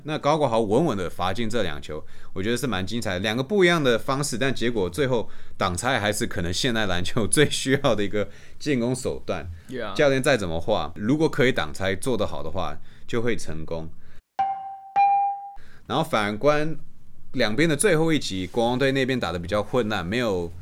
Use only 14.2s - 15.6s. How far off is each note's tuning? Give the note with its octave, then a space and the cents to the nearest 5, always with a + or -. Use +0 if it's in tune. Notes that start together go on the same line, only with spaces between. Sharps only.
G5 -10
G5 +35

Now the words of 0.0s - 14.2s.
那高国豪稳稳的罚进这两球，我觉得是蛮精彩的。两个不一样的方式，但结果最后挡拆还是可能现代篮球最需要的一个进攻手段。教练再怎么画，如果可以挡拆做得好的话，就会成功。